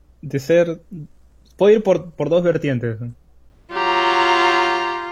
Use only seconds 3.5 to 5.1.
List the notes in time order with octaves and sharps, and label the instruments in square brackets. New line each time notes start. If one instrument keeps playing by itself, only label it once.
[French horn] F#3 [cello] F4 [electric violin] G4 A#5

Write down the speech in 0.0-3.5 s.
de ser, puede ir por, por dos vertientes.